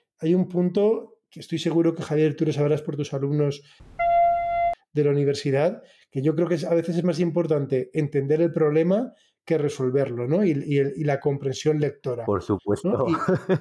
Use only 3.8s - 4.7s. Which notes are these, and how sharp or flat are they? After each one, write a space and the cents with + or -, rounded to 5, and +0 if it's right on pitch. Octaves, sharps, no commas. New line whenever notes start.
F5 -25